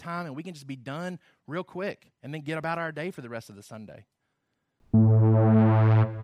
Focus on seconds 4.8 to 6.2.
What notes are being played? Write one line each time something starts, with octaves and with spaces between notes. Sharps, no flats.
A2